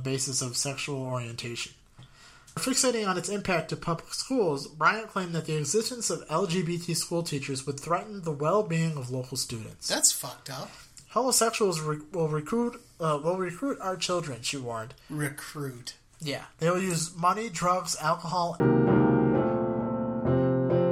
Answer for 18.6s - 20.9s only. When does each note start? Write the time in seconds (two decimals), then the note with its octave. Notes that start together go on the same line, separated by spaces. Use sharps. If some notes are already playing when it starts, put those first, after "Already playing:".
Already playing: C#2 C3 D#3 F#3 A#3 A#4
18.87 C#2 C3 D#3 F#3 A#3
19.32 A#2 A3 C4
19.78 A#2 A3 C4
20.25 C3 F3 C4
20.70 C3 F3 C4